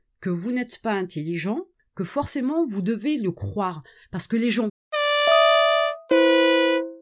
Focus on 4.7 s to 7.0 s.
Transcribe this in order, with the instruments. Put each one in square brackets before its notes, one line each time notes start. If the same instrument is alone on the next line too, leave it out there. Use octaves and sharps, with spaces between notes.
[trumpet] D5
[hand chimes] E5 D#6
[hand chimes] E4 C5 [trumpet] B4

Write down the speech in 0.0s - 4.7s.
que vous n'êtes pas intelligent que forcément vous devez le croire, parce que les gens